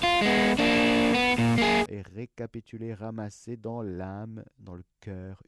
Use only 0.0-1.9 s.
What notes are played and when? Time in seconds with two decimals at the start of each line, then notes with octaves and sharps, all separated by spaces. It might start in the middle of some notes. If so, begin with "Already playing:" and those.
0.03 F4
0.21 G#3 B3
0.59 A#3 D4
1.14 B3
1.38 A#2
1.58 A#3 G#4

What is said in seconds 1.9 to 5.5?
est récapitulé, ramassé dans l'âme, dans le cœur